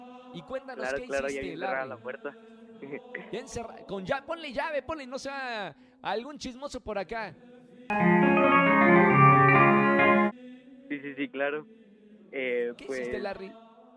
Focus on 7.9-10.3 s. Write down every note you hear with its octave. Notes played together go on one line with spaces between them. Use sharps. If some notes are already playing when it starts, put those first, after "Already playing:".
Already playing: G#3 G#5
F3
C#4
D#5
C#4
C#5
G#3 D#4
F4
F3
G4
C#3 G4
C#3
G4
G#3 F4
C#4
G#3 F4